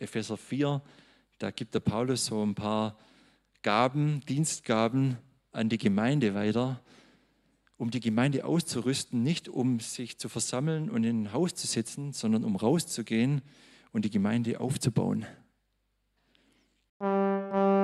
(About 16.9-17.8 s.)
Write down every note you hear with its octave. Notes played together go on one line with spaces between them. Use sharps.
G3
G3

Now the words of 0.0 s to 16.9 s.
Epheser 4, da gibt der Paulus so ein paar Gaben, Dienstgaben an die Gemeinde weiter, um die Gemeinde auszurüsten, nicht um sich zu versammeln und in ein Haus zu sitzen, sondern um rauszugehen und die Gemeinde aufzubauen.